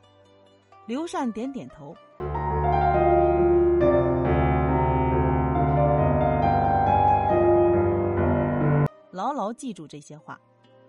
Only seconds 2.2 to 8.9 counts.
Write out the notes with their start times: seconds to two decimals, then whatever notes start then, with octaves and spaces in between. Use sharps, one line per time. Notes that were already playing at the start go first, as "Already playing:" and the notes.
Already playing: D2 C6
2.35 A#5
2.50 D2
2.64 F5
2.72 G5
2.81 F5
2.93 F3 D#5
3.37 F3
3.80 C3 D5
4.25 D2
4.68 C3
5.12 D2
5.55 D3 F5
5.77 D5
5.98 G1 D#5
6.21 F5
6.42 G2 G5
6.64 G5
6.86 G2 G#5
7.08 G#5
7.29 F3 D#5
7.73 G2
8.17 G1
8.60 D3